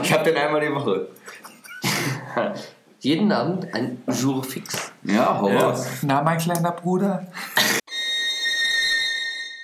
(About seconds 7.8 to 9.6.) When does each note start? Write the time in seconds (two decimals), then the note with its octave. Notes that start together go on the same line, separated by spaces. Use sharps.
7.91 A#6 C7